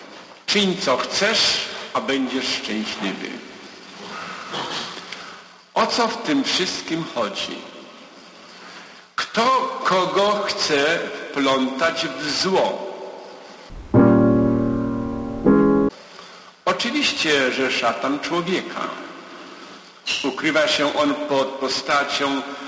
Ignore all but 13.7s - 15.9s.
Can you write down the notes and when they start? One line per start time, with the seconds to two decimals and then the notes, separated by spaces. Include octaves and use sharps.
13.94 A#2 G3 C#4
15.44 E3 G#3 C#4